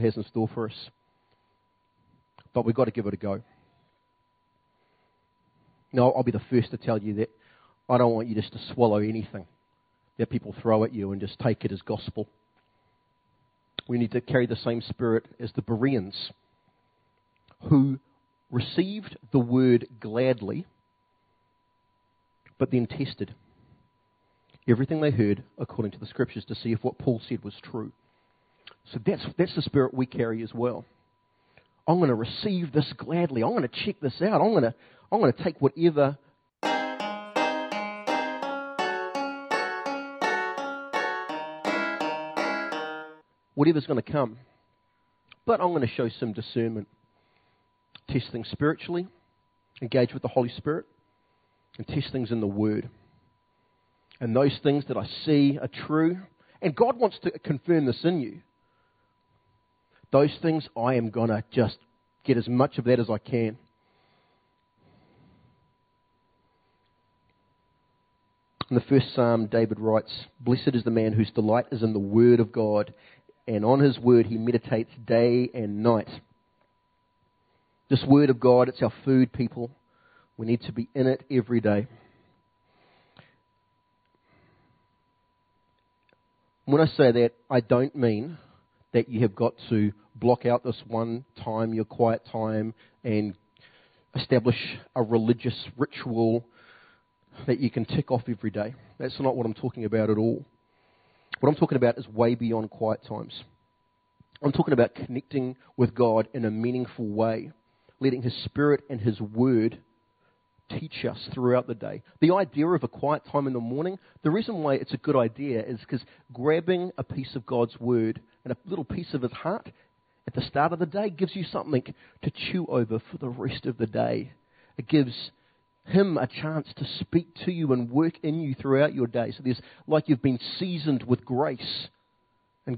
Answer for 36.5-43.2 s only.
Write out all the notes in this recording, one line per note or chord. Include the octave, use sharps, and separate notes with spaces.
C4 D#4 G#4 C5
G#3
C4 D#4 G#4 C5
G#3
C4 D#4 G#4 C5
C#4
F#4 A4 C#5
C#4
F#4 A4 C#5
C#4
F#4 A4 C#5
C#4
F#4 A4 C#5
D#3
G#3 C#4 E4
D#3
G#3 C#4 E4
D#3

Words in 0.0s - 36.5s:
has in store for us. But we've got to give it a go. Now, I'll be the first to tell you that I don't want you just to swallow anything that people throw at you and just take it as gospel. We need to carry the same spirit as the Bereans, who received the word gladly, but then tested everything they heard according to the scriptures to see if what Paul said was true. So that's, that's the spirit we carry as well. I'm going to receive this gladly. I'm going to check this out. I'm going to, I'm going to take whatever,